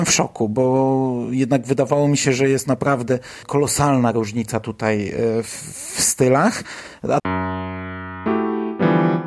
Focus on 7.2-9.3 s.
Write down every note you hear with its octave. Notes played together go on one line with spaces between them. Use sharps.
F#2
A3 E4 F#4 G4
D3 E3 F3 G3 B3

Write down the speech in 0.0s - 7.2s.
w szoku, bo jednak wydawało mi się, że jest naprawdę kolosalna różnica tutaj w, w stylach, a